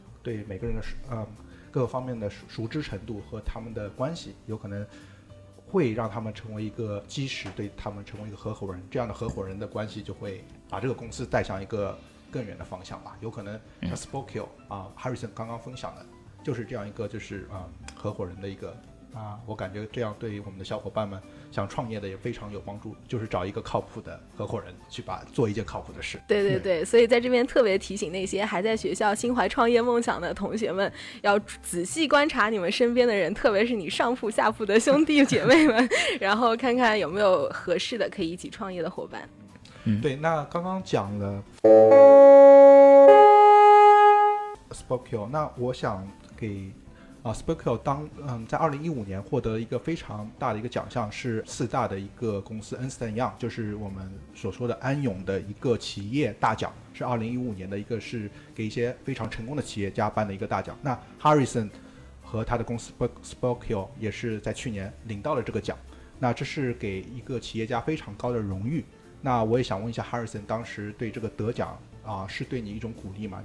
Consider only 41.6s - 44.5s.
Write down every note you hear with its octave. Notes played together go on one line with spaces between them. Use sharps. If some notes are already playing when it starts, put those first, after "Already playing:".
A2
C#4
G#4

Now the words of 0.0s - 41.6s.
对每个人的呃。各个方面的熟熟知程度和他们的关系，有可能会让他们成为一个基石，对他们成为一个合伙人。这样的合伙人的关系就会把这个公司带向一个更远的方向吧。有可能像 Spokio 啊，Harrison 刚刚分享的，就是这样一个就是啊合伙人的一个。啊，我感觉这样对于我们的小伙伴们想创业的也非常有帮助，就是找一个靠谱的合伙人去把做一件靠谱的事。对对对，所以在这边特别提醒那些还在学校心怀创业梦想的同学们，要仔细观察你们身边的人，特别是你上铺下铺的兄弟姐妹们，然后看看有没有合适的可以一起创业的伙伴。嗯，对，那刚刚讲了